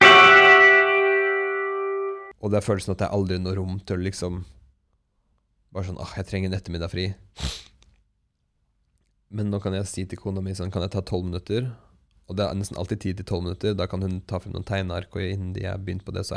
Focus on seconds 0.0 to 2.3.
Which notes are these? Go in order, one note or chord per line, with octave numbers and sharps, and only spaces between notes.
G4 C#5 E5 F#5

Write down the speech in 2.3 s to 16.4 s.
Og det er følelsen at det er aldri noe rom til å liksom Bare sånn ah, jeg trenger en ettermiddag fri. Men nå kan jeg si til kona mi sånn, kan jeg ta tolv minutter? Og det er nesten alltid tid til tolv minutter. Da kan hun ta frem noen tegneark, og innen de har begynt på det, så